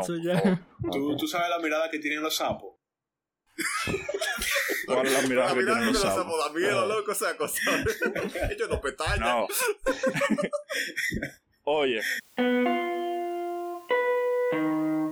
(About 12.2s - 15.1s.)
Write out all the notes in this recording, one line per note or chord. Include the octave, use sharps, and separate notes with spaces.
B3
F4
B4
D#3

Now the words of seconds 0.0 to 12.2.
Eso por ya. favor. ¿Tú, tú sabes la mirada que tienen los sapos. ¿Cuál es la mirada que tienen los sapos? da miedo, loco, esa cosa. Ellos no pestañan. No. Oye,